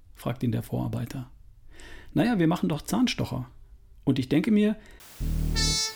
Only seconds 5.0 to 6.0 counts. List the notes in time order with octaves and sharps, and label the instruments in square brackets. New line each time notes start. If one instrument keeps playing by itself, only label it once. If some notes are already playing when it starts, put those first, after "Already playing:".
[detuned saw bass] D#1
[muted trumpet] A4